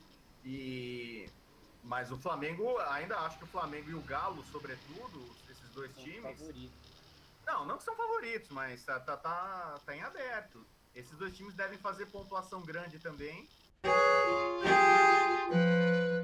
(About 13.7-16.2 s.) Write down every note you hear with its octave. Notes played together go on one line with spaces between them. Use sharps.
G#4 B4 C#5
F4
G4 G#4
F3 B4